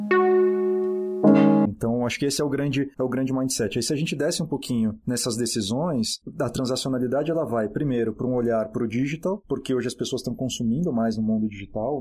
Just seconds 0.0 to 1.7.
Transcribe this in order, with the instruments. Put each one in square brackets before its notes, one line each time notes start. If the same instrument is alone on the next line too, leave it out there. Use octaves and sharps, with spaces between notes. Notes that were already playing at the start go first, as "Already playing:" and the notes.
Already playing: [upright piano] G#3
[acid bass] F#4
[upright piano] D#3 G#3 C#4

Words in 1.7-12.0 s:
Então, acho que esse é o grande, é o grande mindset. Aí, se a gente desce um pouquinho nessas decisões, a transacionalidade ela vai, primeiro, para um olhar para o digital, porque hoje as pessoas estão consumindo mais no mundo digital,